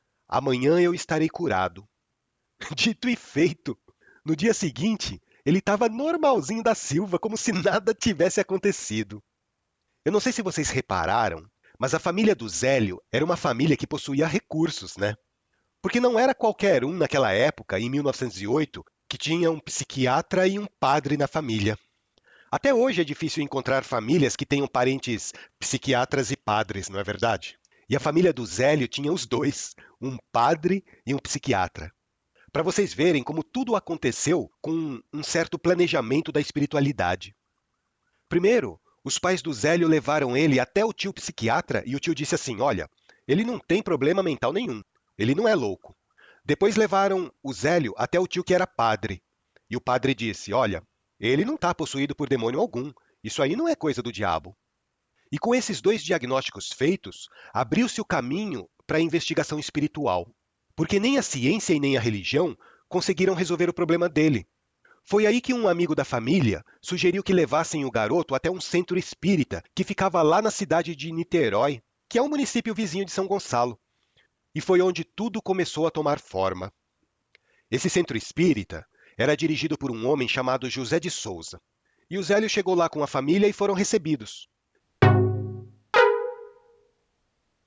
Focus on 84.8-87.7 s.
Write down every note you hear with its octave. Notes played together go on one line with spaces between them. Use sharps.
G#2 C3 F#4
G#4 A#4 B4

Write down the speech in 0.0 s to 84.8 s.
Amanhã eu estarei curado. Dito e feito. No dia seguinte, ele estava normalzinho da Silva, como se nada tivesse acontecido. Eu não sei se vocês repararam, mas a família do Zélio era uma família que possuía recursos, né? Porque não era qualquer um naquela época, em 1908, que tinha um psiquiatra e um padre na família. Até hoje é difícil encontrar famílias que tenham parentes psiquiatras e padres, não é verdade? E a família do Zélio tinha os dois, um padre e um psiquiatra. Para vocês verem como tudo aconteceu com um certo planejamento da espiritualidade. Primeiro, os pais do Zélio levaram ele até o tio psiquiatra e o tio disse assim: Olha, ele não tem problema mental nenhum, ele não é louco. Depois levaram o Zélio até o tio que era padre. E o padre disse: Olha, ele não está possuído por demônio algum, isso aí não é coisa do diabo. E com esses dois diagnósticos feitos, abriu-se o caminho para a investigação espiritual. Porque nem a ciência e nem a religião conseguiram resolver o problema dele. Foi aí que um amigo da família sugeriu que levassem o garoto até um centro espírita que ficava lá na cidade de Niterói, que é um município vizinho de São Gonçalo. E foi onde tudo começou a tomar forma. Esse centro espírita era dirigido por um homem chamado José de Souza. E o Zélio chegou lá com a família e foram recebidos.